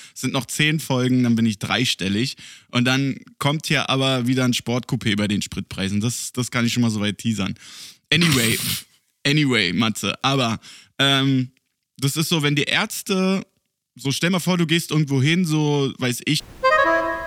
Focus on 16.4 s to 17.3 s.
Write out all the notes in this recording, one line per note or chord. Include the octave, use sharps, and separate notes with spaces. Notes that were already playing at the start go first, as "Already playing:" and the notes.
C5
D#5
C#5
E4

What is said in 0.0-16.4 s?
Es sind noch 10 Folgen, dann bin ich dreistellig. Und dann kommt hier aber wieder ein Sportcoupé bei den Spritpreisen. Das, das kann ich schon mal so weit teasern. Anyway, anyway, Matze. Aber ähm, das ist so, wenn die Ärzte so stell mal vor, du gehst irgendwo hin, so weiß ich